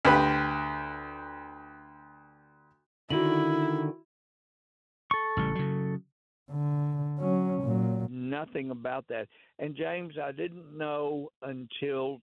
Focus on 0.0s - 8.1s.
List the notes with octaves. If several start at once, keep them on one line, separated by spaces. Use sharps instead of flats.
D2 G4 B4 B5
D3 D#3 E4 F#4 F#7
A4 C#6
A1 C#3 G3
C#3 F#3
D3
F#3 C#4
A#2 F#3